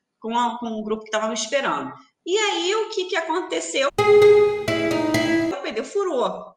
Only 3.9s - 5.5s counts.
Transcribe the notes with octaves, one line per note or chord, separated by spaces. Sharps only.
G#4
G#4
E4
D#4
E4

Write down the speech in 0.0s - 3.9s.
com, a, com um grupo que estava me esperando. E aí, o que, que aconteceu?